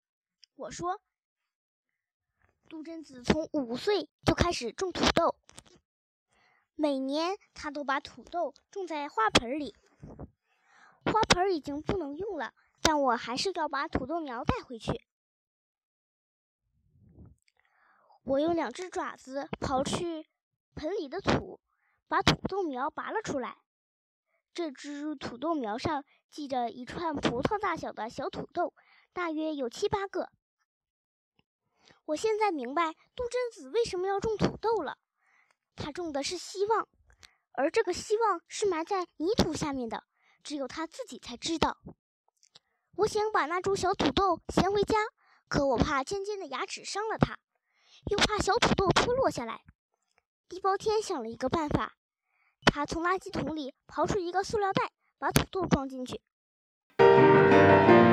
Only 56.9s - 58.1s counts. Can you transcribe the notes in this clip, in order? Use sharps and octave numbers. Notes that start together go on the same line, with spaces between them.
C2 G4 A#4
C3 D#3
G1
G2 D#3
C2
A#2 F3